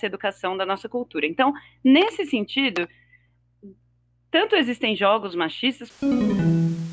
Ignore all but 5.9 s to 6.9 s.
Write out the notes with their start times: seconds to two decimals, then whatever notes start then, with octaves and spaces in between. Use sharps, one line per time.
6.02 C#4
6.12 B3
6.21 G#3
6.30 G3
6.39 E3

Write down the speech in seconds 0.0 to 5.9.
educação, da nossa cultura. Então, nesse sentido, tanto existem jogos machistas,